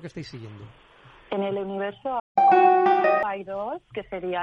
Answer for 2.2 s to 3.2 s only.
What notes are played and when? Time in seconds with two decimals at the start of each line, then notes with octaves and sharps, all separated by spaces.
2.37 G5
2.52 F#4
2.86 G4
3.04 D#5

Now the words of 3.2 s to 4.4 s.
hay dos, que sería